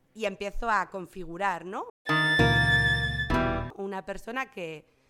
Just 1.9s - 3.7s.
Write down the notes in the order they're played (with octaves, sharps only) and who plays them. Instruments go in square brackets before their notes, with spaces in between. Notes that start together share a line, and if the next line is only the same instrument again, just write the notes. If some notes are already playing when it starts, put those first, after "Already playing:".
[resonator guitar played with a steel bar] D#3 [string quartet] A6
[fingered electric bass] C#2 A#2 D#3 [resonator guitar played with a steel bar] A#3
[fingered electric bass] D#1 B2 [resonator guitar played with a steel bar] E3 G3